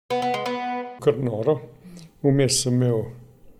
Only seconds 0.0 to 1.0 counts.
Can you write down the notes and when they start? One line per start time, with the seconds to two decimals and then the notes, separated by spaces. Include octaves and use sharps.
0.10 B3
0.22 B3
0.34 G#3
0.46 B3